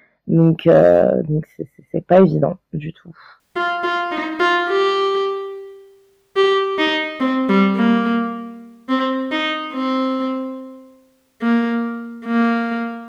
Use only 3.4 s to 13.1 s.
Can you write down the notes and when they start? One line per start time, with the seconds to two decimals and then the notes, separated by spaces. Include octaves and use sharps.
3.56 F4
3.83 F4
4.11 D#4
4.39 F4
4.69 G4
6.36 G4
6.78 D#4
7.20 C4
7.49 G3
7.76 A#3
8.89 C4
9.31 D#4
9.73 C4
11.41 A#3
12.25 A#3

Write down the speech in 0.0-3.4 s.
Donc donc c'est pas évident du tout.